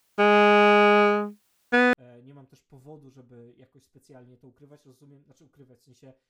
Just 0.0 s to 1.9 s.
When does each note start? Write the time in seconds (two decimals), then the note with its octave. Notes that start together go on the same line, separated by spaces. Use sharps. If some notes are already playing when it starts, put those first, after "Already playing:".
0.19 G#3
1.73 B3